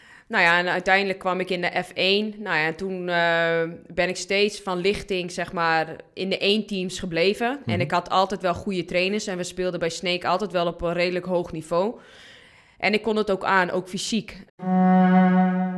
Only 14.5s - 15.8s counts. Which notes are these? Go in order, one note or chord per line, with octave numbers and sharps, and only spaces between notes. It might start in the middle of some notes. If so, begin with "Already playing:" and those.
F#3